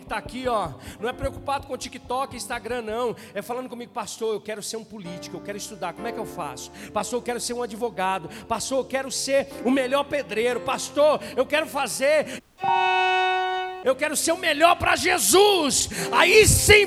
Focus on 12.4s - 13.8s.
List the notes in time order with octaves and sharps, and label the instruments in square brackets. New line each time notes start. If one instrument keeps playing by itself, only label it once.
[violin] F#4 [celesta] G5 A#5